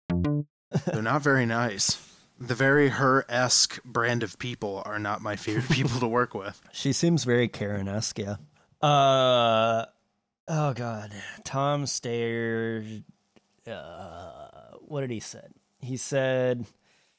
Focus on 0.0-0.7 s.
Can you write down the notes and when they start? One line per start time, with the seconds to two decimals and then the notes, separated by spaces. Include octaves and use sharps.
0.10 F2
0.25 D3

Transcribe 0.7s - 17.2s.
They're not very nice. The very her esque brand of people are not my favorite people to work with. She seems very Karen esque, yeah. Uh oh god. Tom Steyer uh what did he said? He said